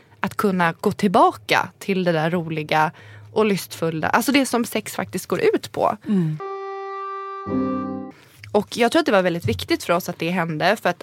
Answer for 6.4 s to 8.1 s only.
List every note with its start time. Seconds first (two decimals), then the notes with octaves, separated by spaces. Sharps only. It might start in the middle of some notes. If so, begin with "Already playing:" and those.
Already playing: G4
7.45 G2 D#3 G3 C4 G4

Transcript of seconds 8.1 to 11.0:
Och jag tror att det var väldigt viktigt för oss att det hände för att